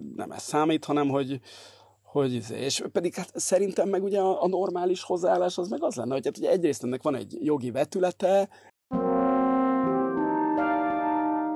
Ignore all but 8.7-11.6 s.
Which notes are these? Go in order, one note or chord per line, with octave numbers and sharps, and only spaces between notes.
F#3 A#3 C4
E3 G4
D#4 A5
D5 F5
D#4